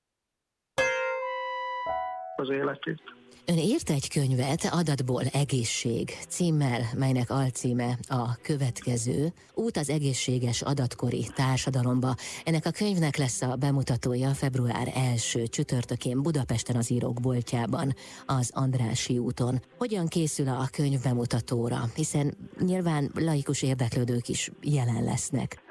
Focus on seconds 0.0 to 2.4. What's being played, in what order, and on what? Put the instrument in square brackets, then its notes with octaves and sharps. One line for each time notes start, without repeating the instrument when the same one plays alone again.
[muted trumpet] A#4 [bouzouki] C5 [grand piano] G#6
[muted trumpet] B5
[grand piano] E5 F#5